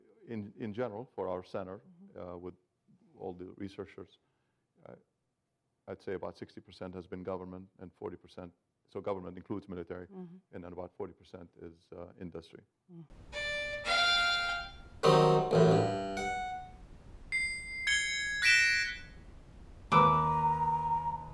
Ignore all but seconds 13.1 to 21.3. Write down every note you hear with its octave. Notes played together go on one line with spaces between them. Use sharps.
D5
F5 G5
D#3 F#3 G3 C4 D#4
A1 F#2 A2
G2
F#5
C7
G#6 C#7 G7
F#6 A#6 B6 D7 E7 G7
D#2 B4 A#5 D6 E6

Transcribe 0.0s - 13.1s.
in in general, for our center, uh, with all the researchers, uh, I'd say about 60% has been government and 40%. So government includes military, and then about 40% is uh, industry.